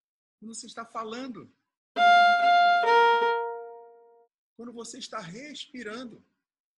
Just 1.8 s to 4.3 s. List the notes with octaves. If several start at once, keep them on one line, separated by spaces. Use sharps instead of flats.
F5
F5
A#4